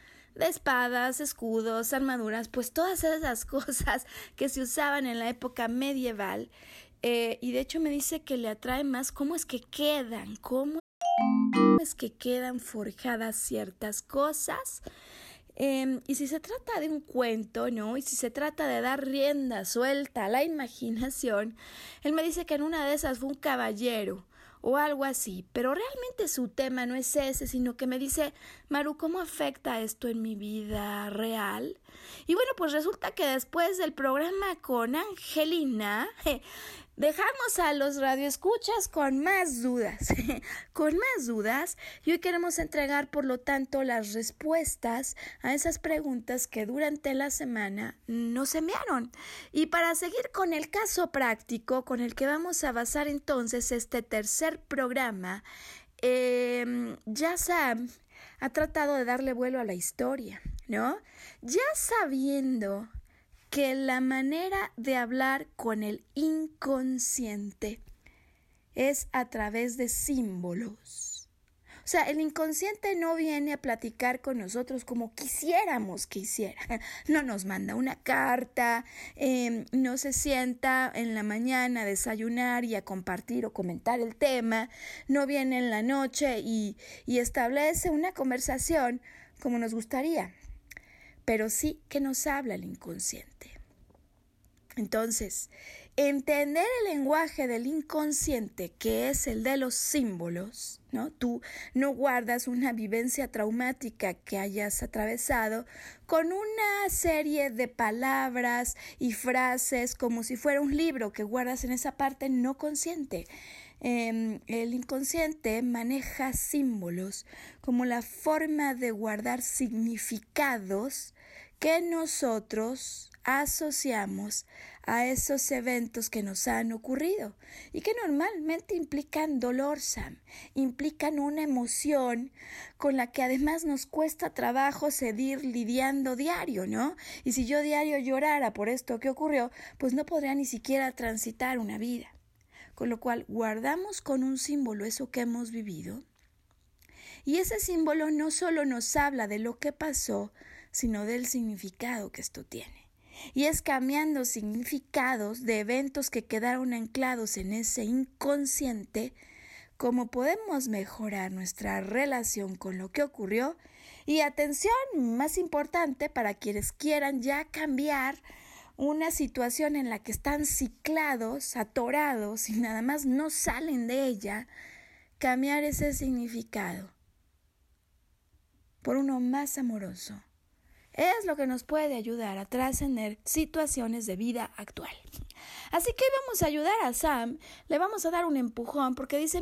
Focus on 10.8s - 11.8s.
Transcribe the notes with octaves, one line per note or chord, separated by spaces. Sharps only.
F5 G5
A3 C4
G3 B3 D4 E4 A#4 D6